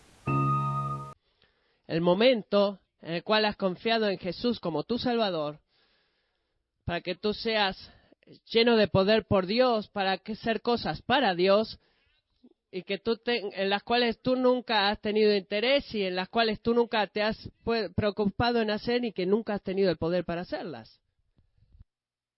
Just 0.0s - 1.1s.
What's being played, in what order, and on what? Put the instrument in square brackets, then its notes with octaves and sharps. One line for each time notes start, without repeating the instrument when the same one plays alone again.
[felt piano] C#2 E7 [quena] D#6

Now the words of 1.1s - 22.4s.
El momento en el cual has confiado en Jesús como tu Salvador, para que tú seas lleno de poder por Dios para hacer cosas para Dios y que tú en las cuales tú nunca has tenido interés y en las cuales tú nunca te has preocupado en hacer y que nunca has tenido el poder para hacerlas.